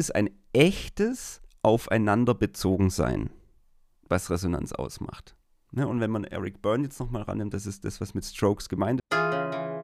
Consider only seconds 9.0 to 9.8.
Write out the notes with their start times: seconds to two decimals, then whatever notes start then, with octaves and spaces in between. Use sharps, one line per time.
9.11 E3 F4 G#4
9.32 C#3
9.52 E3